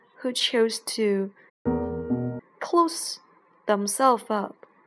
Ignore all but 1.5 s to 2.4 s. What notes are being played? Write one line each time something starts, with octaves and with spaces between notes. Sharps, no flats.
E2 A#4
B2